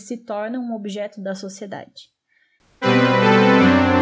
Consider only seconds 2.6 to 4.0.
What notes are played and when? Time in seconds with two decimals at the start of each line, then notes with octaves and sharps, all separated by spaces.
2.81 B2 G3 C4 B4
3.21 A4
3.60 F#2 F#3 C4 D4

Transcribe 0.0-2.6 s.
se tornam um objeto da sociedade.